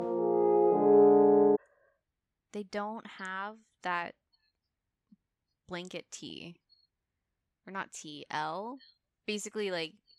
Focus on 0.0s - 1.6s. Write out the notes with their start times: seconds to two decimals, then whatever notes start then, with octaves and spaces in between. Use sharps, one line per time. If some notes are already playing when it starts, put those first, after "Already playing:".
Already playing: A#2 F3 A#3
0.15 G#4
0.72 D3 G#3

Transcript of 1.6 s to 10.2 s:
They don't have that blanket T. Or not T, L. Basically like